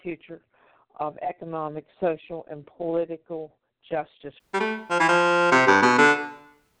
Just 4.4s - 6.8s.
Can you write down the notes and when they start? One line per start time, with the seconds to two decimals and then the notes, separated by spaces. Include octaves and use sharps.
4.54 G3
4.60 A3
4.91 F3
5.00 E3
5.09 F3
5.52 C3
5.67 G2
5.82 B2
5.98 D3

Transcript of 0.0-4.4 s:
future of economic, social, and political justice